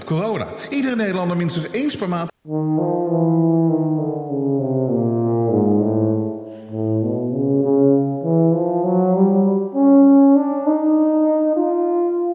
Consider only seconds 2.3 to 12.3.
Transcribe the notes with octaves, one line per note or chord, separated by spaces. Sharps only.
D#3
F3
E3
D#3
D3
C#3
C3
A#2
G#2
A2
A2
B2
C#3
C#3
E3
F3
F#3
G3
C#4
D4
D#4
F4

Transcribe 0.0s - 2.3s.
corona. Iedere Nederlander minstens eens per maand